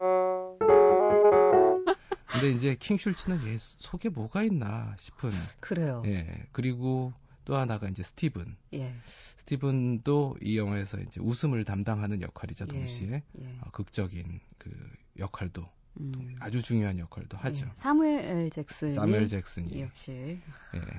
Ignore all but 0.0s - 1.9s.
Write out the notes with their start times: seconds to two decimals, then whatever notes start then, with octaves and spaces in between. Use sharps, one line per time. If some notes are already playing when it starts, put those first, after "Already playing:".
Already playing: F#3
0.61 A4
0.68 F#3 G#4
0.90 F#4
1.00 G#3
1.10 G#4
1.24 G#3
1.32 F#3 G#4
1.52 A2 F#4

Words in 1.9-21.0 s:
근데 이제 킹슐츠는 얘 속에 뭐가 있나 싶은. 그래요. 예. 그리고 또 하나가 이제 스티븐. 예. 스티븐도 이 영화에서 이제 웃음을 담당하는 역할이자 동시에 예. 어, 극적인 그 역할도 음. 아주 중요한 역할도 하죠. 예. 사무엘. 잭슨이 사무엘 잭슨이 역시 예.